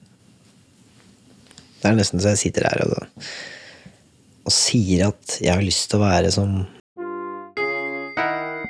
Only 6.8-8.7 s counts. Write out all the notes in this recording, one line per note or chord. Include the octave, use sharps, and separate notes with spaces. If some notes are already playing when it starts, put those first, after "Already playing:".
G2 F4
C#3 C#4 F4 G#4 C7
D#3 D#4 E4 A#4 F#5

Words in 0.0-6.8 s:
det er nesten så jeg sitter her og, og sier at jeg har lyst til å være som